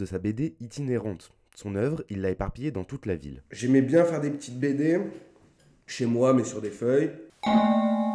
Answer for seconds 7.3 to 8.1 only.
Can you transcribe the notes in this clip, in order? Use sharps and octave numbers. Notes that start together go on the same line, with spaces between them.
A3 A#3 G5 G#5